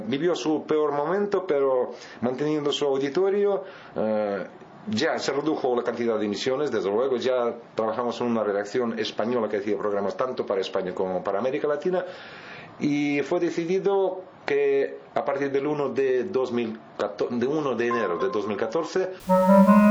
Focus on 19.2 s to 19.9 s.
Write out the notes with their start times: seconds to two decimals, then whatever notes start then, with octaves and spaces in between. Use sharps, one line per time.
19.29 F#3
19.47 G3
19.65 G#3